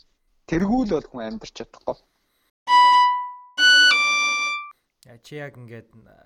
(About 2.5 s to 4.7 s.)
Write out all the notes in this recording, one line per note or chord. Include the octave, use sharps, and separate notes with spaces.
B5
F#6
D6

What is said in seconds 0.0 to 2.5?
Тэргүүл бол хүн амьдрч чадахгүй.